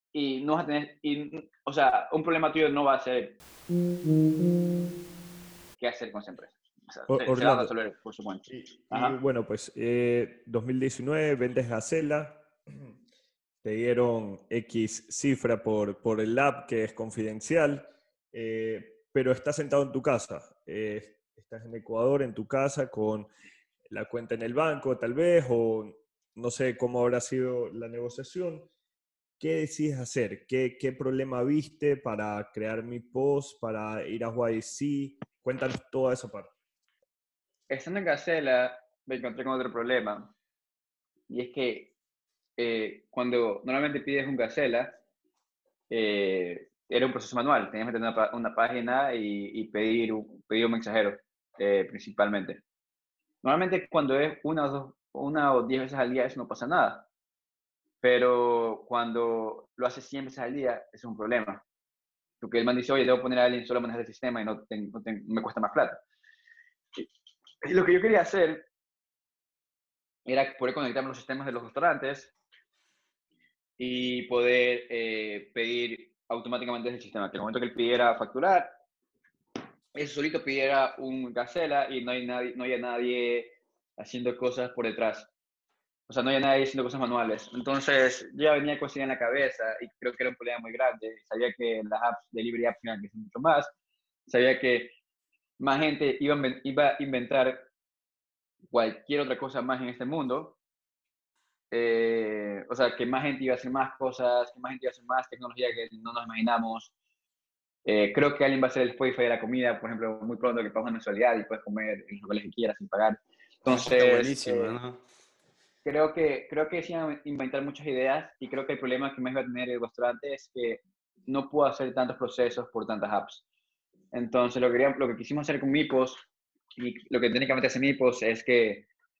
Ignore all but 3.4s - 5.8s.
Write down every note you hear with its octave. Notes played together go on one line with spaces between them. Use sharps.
F3
D#3
F3